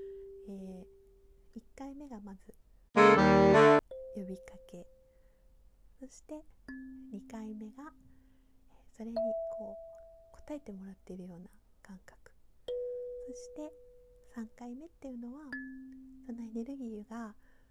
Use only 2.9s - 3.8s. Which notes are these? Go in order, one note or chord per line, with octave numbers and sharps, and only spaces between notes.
C#3 G#3 A#3 A4
D#2 G3
D3 A3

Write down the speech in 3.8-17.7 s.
呼びかけ。そして 2回目が それにこう答えてもらっているような感覚。そして 3回目っていうのは そのエネルギーが